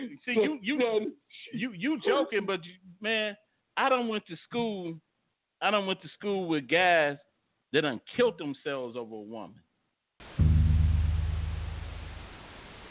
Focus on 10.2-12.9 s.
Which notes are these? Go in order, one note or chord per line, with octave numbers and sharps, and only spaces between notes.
G1 D#2